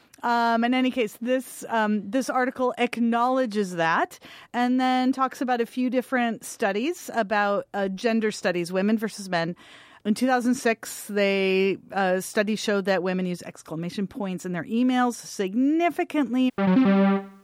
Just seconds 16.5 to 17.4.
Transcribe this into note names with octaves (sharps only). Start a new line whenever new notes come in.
G3
F#3
C4
G3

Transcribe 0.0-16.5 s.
um, in any case, this um, this article acknowledges that, and then talks about a few different studies about uh, gender studies, women versus men. In 2006, they uh, study showed that women use exclamation points in their emails significantly